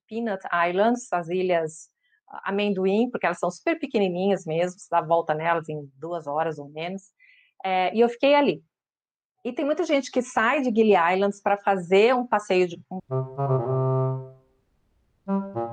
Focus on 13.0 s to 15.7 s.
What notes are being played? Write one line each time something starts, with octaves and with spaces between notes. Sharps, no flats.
C3
C#3
C3
A#2
C3
G3
A#2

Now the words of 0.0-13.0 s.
Peanut Islands, as ilhas amendoim, porque elas são super pequenininhas mesmo, você dá volta nelas em duas horas ou menos. É, e eu fiquei ali. E tem muita gente que sai de Gili Islands para fazer um passeio, de, um